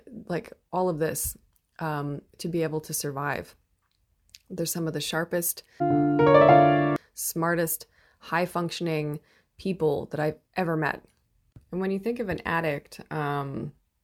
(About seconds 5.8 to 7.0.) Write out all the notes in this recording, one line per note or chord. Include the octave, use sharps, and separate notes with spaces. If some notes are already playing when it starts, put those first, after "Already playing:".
Already playing: D3 F4
D3
D3 A#4
C#5
D5
E5
D3 F4 F5